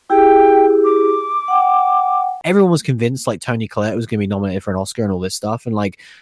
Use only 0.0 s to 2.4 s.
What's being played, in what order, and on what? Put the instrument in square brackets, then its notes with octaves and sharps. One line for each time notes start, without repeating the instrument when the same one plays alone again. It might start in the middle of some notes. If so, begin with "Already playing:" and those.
[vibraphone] E4 G4 G#4 [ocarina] G5
[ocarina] D6
[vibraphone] F#5 G5